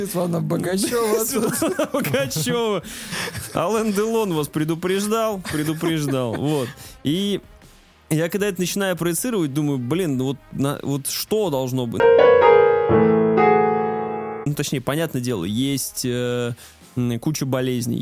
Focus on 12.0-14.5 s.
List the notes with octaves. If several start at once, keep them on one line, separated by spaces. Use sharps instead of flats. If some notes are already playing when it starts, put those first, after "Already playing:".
Already playing: A#4 C5
B4 C#5
G#4 A#4
A2 E3 A3
F#4 G#4